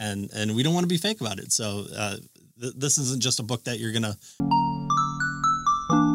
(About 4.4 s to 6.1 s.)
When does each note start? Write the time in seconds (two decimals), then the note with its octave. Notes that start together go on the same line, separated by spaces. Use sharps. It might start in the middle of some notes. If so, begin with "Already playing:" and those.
Already playing: D3 F#3 A#3 C#4
4.51 A#5
4.90 D6
4.97 E6
5.20 F#6
5.44 E6
5.67 D6
5.89 E3 A#3 D4 D6